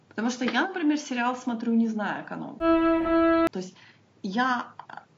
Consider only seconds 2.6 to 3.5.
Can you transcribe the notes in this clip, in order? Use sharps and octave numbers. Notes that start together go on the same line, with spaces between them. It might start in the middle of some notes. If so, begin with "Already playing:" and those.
Already playing: E4
E4